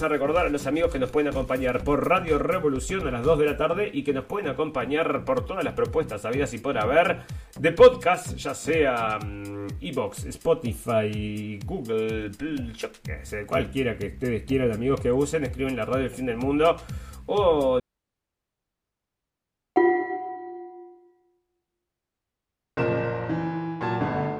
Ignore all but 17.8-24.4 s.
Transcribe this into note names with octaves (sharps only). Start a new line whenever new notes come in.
F4 F#5
F#1 A#2 F3 A#4 E7
E3
A#2 F#3 A5 G#6
G1 D3 A3 B3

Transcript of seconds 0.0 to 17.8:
a recordar a los amigos que nos pueden acompañar por Radio Revolución a las 2 de la tarde y que nos pueden acompañar por todas las propuestas habidas y por haber de podcast, ya sea sea mm, Evox, Spotify, Google, cualquiera que ustedes quieran, amigos que usen, escriben la radio del fin del mundo o